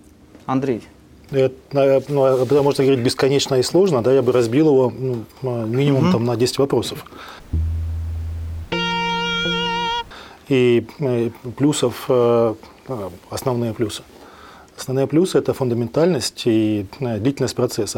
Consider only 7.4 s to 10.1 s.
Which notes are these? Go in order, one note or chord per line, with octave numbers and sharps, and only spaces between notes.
E2
F3 A#4
F3